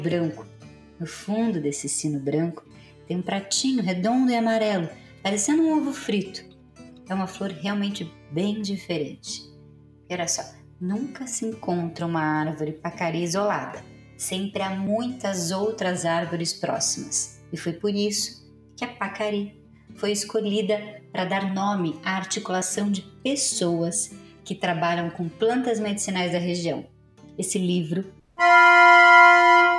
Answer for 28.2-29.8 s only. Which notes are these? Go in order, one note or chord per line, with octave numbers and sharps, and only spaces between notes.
F4 B5 C6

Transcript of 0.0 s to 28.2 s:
branco. No fundo desse sino branco tem um pratinho redondo e amarelo, parecendo um ovo frito. É uma flor realmente bem diferente. Olha só, nunca se encontra uma árvore pacari isolada. Sempre há muitas outras árvores próximas. E foi por isso que a pacari foi escolhida para dar nome à articulação de pessoas que trabalham com plantas medicinais da região. Esse livro,